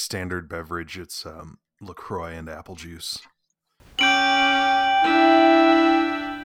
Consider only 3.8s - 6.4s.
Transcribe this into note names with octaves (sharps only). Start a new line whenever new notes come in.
C#4 G5 D6 G6 D7 F#7
D4 E4 E5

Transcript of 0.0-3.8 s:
standard beverage. It's um LaCroix and apple juice.